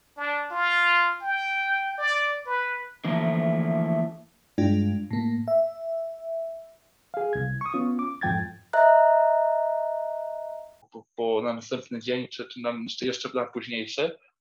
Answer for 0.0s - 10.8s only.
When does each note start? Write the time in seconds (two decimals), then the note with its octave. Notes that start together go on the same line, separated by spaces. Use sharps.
0.17 D4
0.51 F4
1.21 G5
1.98 D5
2.46 B4
3.05 D3 E3 F3 A3 A#3
4.58 G2 G#3 D4 F4
5.11 A2 A#3
5.48 E5
7.14 G#4 F5
7.33 C2 G#6
7.61 C#6 D#6
7.74 B3 C#4 F4
7.99 D6
8.21 F2 G#2 F3 G5 G#6 A6
8.73 D#5 E5 A#5 F#6